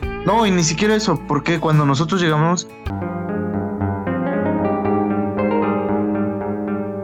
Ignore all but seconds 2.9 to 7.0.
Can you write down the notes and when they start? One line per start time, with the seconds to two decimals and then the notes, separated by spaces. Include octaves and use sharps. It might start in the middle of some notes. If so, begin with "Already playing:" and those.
Already playing: G2
3.02 F3
3.29 G#3
3.54 G2
3.81 G2
4.07 F3 C4
4.26 C#4
4.33 G#3
4.46 D#4
4.59 G2
4.65 G4
4.85 G#2 G4
5.10 G3
5.37 G#2 C5
5.51 A#4
5.62 G3 G#4
5.89 G#2
6.15 G3
6.41 G#2
6.68 G3